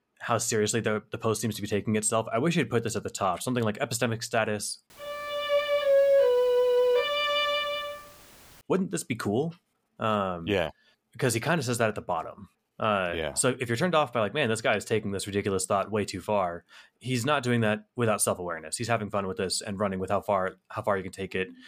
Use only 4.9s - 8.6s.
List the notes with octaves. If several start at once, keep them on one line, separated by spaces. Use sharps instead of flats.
D5
C#5
B4
D5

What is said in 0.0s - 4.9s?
how seriously the the post seems to be taking itself, I wish he'd put this at the top. Something like epistemic status.